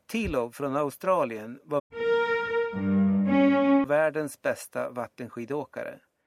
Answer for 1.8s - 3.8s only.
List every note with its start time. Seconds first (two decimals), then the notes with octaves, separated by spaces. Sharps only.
1.95 A#4
2.75 G2
3.27 C#4